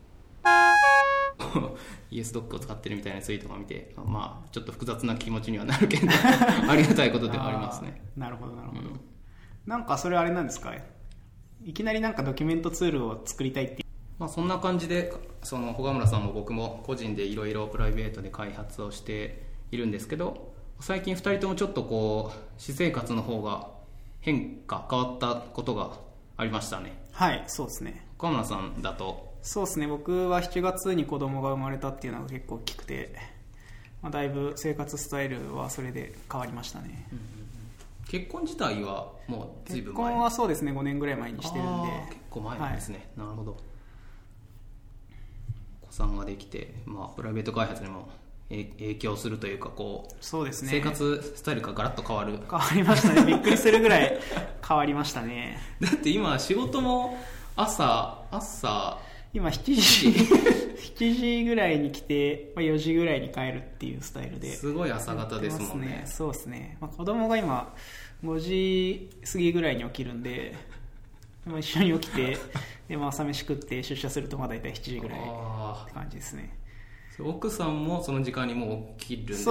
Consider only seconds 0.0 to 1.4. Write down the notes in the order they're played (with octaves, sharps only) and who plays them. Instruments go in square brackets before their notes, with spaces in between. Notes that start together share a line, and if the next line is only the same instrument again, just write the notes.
[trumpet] F4 [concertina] G#5
[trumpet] C#5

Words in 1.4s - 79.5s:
こ う ES ドックを使ってるみたいなツイートが見て、まあ、ちょっと複雑な気持ちにはなるけど、ありがたいことではありますね。なるほど、なるほど。なんかそれあれなんですか？いきなりなんかドキュメントツールを作りたいってまあそんな感じで、その、小村さんも僕も個人でいろいろプライベートで開発をしているんですけど、最近二人ともちょっとこう、私生活の方が変化、変わったことがありましたね。はい、そうですね。小村さんだと、そうですね、僕は7月に子供が生まれたっていうのが結構大きくて、まあ、だいぶ生活スタイルはそれで変わりましたね。結婚自体はもう随結分前？婚はそうですね、5年ぐらい前にしてるんで。結構前なんですね、なるほどお子さんができて、まあ、プライベート開発にもえ影響するというかこうそうですね。生活スタイルがガラッと変わる変わりましたね。びっくりするぐらい変わりましたね。だって今仕事も朝朝 今7時、7時ぐらいに来て、まあ、4時ぐらいに帰るっていうスタイルで。すごい朝方ですもんねそうですね。まあ、子供が今、5時過ぎぐらいに起きるんで、まあ、一緒に起きて、で、まあ、朝飯食って出社するとまあ大体7時ぐらいってあ感じですね。ー奥さんもその時間にもう起きるんですか？